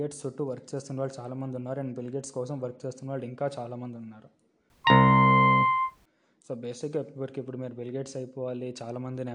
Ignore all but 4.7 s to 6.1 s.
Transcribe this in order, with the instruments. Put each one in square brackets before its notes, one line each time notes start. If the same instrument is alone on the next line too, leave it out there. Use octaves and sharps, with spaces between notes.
[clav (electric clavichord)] C2 A#5 [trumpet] C6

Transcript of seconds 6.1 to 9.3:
సో బేసిక్గా ఇప్పటికి ఇప్పుడు మీరు బిల్ గేట్స్ అయిపోవాలి చాలామందిని